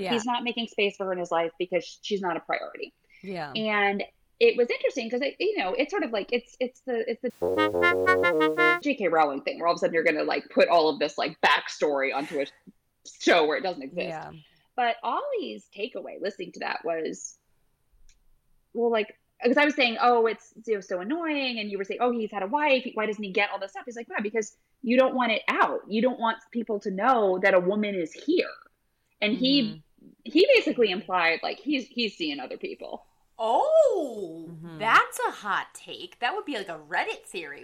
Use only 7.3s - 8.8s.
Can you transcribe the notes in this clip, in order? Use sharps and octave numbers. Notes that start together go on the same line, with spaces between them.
F2
F#2
G#2 D#4
F2
F4
F#2
F#2 F#4
F3 F4
D#3
D#4
D#3 F4